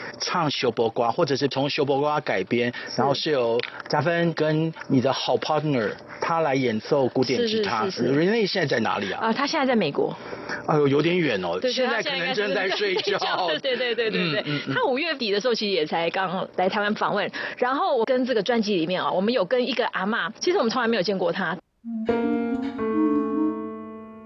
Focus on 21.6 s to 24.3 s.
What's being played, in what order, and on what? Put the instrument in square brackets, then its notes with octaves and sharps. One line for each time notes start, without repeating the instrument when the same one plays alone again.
[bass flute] A#3
A3
[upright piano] A#3 [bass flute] C#4
[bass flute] D4
C#4
C4
C#4
[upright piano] A3
[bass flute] D#4
D4
C#4
D#4